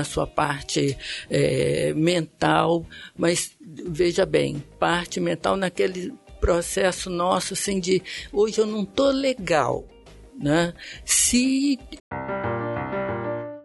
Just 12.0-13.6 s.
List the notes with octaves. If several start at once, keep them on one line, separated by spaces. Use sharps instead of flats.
C2
G3
A#2
D4
C2
G3
A#2
D4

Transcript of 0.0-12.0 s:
sua parte é, mental, mas veja bem, parte mental naquele processo nosso assim de hoje eu não tô legal, né? Se